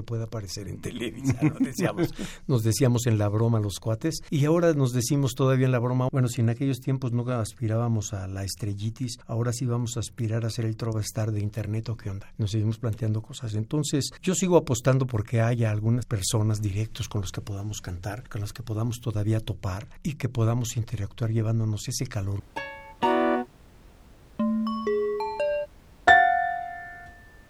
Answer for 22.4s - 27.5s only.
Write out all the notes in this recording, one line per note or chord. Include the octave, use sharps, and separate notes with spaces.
C#5 A5
B3 E4 F#4 D5 A#5
A3
C#6
G#4
A5
D5
F5 F#5 A6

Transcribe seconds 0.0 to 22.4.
pueda aparecer en Televisa, ¿no? Decíamos, nos decíamos en la broma los cuates, y ahora nos decimos todavía en la broma, bueno, si en aquellos tiempos no aspirábamos a la estrellitis, ahora sí vamos a aspirar a ser el trovestar de Internet o qué onda. Nos seguimos planteando cosas. Entonces, yo sigo apostando porque haya algunas personas directos con los que podamos cantar, con los que podamos todavía topar y que podamos interactuar llevándonos ese calor